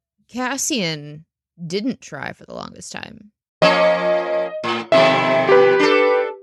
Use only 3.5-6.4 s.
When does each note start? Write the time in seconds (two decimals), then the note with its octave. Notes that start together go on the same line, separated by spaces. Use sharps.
3.62 F3 A#3 C#4 D#5
4.64 A2
4.92 F2 B2 D#3 E5
5.49 G4 B4
5.79 D4 A4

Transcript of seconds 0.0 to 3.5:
Cassian didn't try for the longest time.